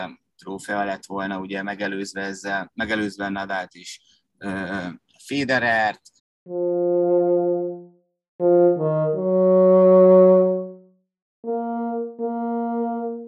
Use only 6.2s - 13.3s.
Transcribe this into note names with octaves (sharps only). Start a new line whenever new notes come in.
F3
F3
D#3
F#3
A#3
A#3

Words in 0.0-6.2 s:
trófea lett volna, ugye megelőzve ezzel, megelőzve Nadált is, Federert,